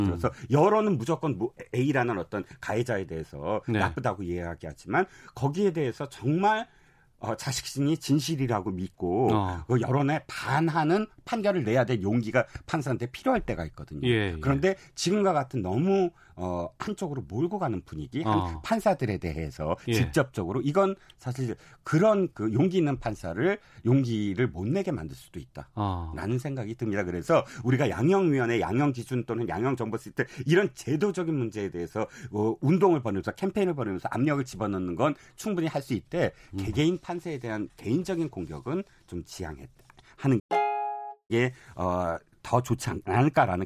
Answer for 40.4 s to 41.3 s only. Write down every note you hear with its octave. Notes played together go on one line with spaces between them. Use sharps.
G#4 F5 G#5